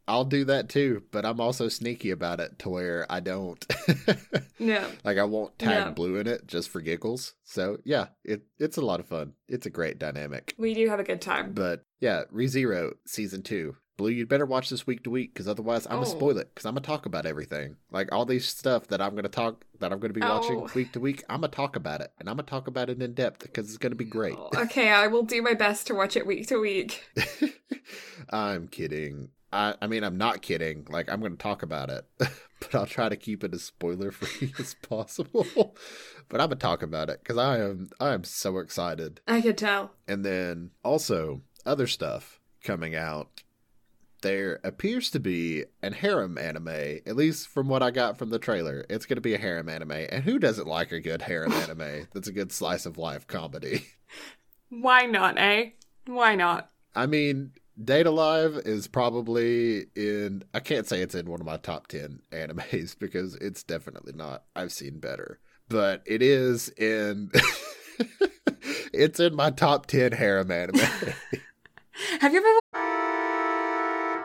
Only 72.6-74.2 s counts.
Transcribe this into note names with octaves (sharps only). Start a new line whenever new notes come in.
E4 F4 G4 A4 A#4 F#5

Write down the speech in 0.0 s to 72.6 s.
I'll do that too, but I'm also sneaky about it to where I don't. yeah. Like I won't tag Yeah. blue in it just for giggles. So yeah, it it's a lot of fun. It's a great dynamic. We do have a good time. But yeah, ReZero season two. Blue, you'd better watch this week to week because otherwise I'm gonna Oh. spoil it because I'm gonna talk about everything. Like all these stuff that I'm gonna talk that I'm gonna be watching Oh. week to week. I'm gonna talk about it and I'm gonna talk about it in depth because it's gonna be great. Okay, I will do my best to watch it week to week. I'm kidding. I, I mean, I'm not kidding. Like, I'm going to talk about it, but I'll try to keep it as spoiler free as possible. but I'm going to talk about it because I am I am so excited. I could tell. And then also other stuff coming out. There appears to be an harem anime, at least from what I got from the trailer. It's going to be a harem anime, and who doesn't like a good harem anime? That's a good slice of life comedy. Why not, eh? Why not? I mean, Date A Live is probably in. I can't say it's in one of my top 10 animes because it's definitely not. I've seen better. But it is in. it's in my top 10 harem anime. Have you ever